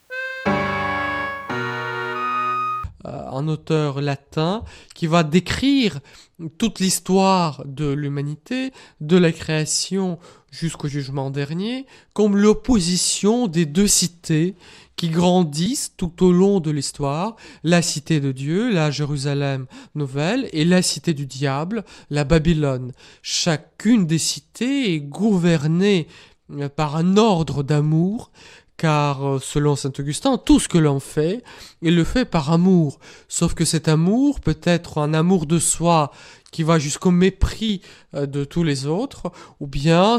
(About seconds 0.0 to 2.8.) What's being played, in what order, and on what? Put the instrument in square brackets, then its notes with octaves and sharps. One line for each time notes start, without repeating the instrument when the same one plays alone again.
[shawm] C5
[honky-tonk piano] D2 G2 G3 [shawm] C#5
[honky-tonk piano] B2 [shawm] A#4
[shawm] D#6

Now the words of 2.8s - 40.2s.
euh, un auteur latin, qui va décrire toute l'histoire de l'humanité, de la création jusqu'au jugement dernier, comme l'opposition des deux cités qui grandissent tout au long de l'histoire, la cité de Dieu, la Jérusalem nouvelle, et la cité du diable, la Babylone. Chacune des cités est gouvernée euh, par un ordre d'amour car euh, selon saint Augustin, tout ce que l'on fait, il le fait par amour. Sauf que cet amour peut être un amour de soi qui va jusqu'au mépris euh, de tous les autres, ou bien